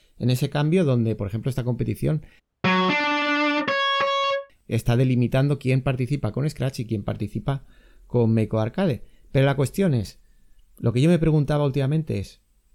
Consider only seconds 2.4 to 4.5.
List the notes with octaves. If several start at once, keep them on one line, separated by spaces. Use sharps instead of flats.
F#3
D4
C#5
C#5